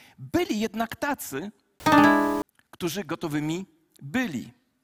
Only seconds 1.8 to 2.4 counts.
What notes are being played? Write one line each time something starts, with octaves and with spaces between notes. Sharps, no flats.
D#4
D4
G#3
E4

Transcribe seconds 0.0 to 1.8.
byli jednak tacy,